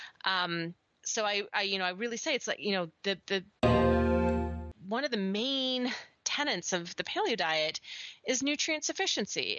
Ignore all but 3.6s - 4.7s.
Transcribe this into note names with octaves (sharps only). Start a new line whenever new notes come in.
D#2 B2 F3 A#3 F4 G4